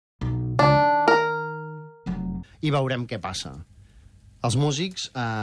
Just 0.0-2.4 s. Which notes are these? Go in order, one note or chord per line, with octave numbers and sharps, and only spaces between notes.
B1
C#2 D4
D#3
A#4
F1 F#3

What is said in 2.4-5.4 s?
i veurem què passa. Els músics, eh,